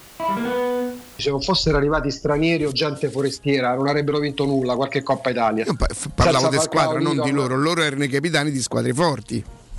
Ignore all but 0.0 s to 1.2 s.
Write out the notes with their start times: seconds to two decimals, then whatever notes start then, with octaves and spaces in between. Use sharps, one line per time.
0.20 E4
0.28 G3
0.37 A#3
0.45 B3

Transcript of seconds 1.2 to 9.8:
Se non fossero arrivati stranieri o gente forestiera, non avrebbero vinto nulla, qualche Coppa Italia. Parlavo Senza di squadra, non di loro. Loro erano i capitani di squadre forti.